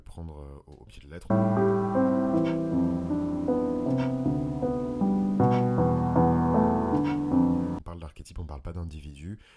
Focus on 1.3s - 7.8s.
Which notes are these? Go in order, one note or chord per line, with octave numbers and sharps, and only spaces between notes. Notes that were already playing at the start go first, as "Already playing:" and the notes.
Already playing: A2 G3
G4
C4
E3
F2
D4
B3
C3
D2
B3
G3
B2
E2
E2
A3
D3
F2